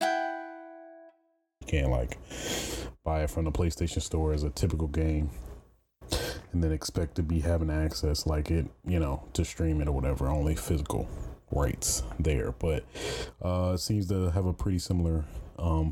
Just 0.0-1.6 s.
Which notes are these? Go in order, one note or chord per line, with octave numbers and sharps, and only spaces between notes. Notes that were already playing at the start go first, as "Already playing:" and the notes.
E4 F#5 G5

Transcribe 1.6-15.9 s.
can't like buy it from the PlayStation Store as a typical game, and then expect to be having access like it, you know, to stream it or whatever. Only physical rights there, but uh, it seems to have a pretty similar um,